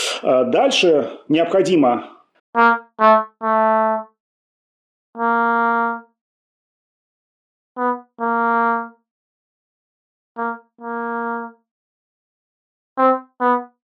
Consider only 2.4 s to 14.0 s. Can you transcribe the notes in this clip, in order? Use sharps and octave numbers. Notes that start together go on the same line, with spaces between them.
A#3
A3
A3
A#3
B3
A#3
A#3
A#3
C4
B3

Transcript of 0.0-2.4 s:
дальше необходимо